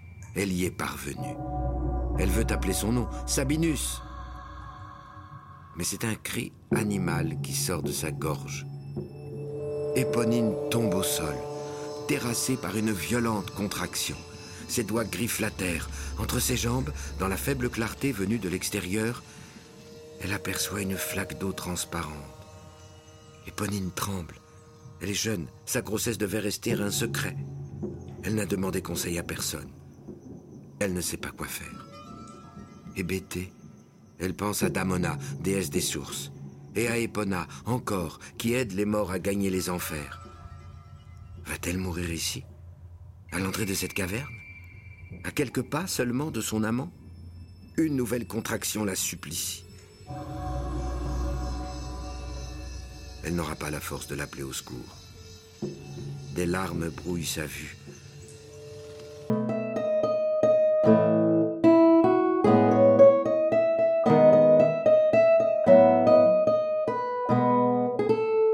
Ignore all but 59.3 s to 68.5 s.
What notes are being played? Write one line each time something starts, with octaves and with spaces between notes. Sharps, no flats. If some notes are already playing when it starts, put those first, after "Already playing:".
Already playing: B2 A3
E5
D#5
D#5
D#5
A2 E3 A3
E4
F#4
A2 G#3 B3 G#4
C#5
C#5
D#5
E5
E5
D#3 G#3 B3 D#5
D#5
E5
D#5
E5
D#5
A2 F#3 B3 E5
D#5
D#5
B4
B2 G#3 B3
G#4
A4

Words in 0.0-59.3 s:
Elle y est parvenue. Elle veut appeler son nom, Sabinus. Mais c'est un cri animal qui sort de sa gorge. Éponine tombe au sol, terrassée par une violente contraction. Ses doigts griffent la terre. Entre ses jambes, dans la faible clarté venue de l'extérieur, elle aperçoit une flaque d'eau transparente. Éponine tremble. Elle est jeune, sa grossesse devait rester un secret. Elle n'a demandé conseil à personne. Elle ne sait pas quoi faire. Hébétée, elle pense à Damona, déesse des sources, et à Epona, encore, qui aide les morts à gagner les enfers. Va-t-elle mourir ici À l'entrée de cette caverne À quelques pas seulement de son amant? Une nouvelle contraction la supplie. Elle n'aura pas la force de l'appeler au secours. Des larmes brouillent sa vue.